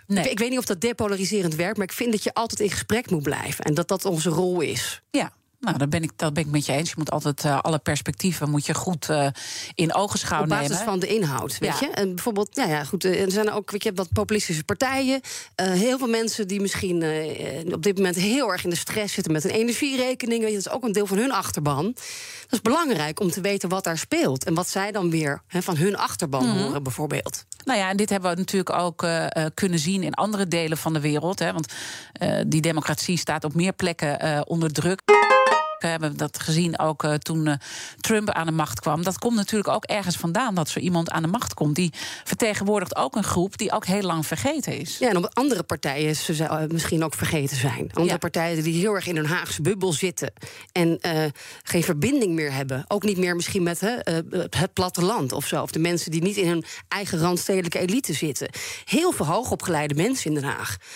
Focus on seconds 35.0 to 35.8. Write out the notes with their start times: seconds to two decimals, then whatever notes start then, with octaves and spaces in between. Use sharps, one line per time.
35.08 G#4 A#5
35.22 A5
35.30 C5 G#5
35.46 A5
35.51 D#5 A#5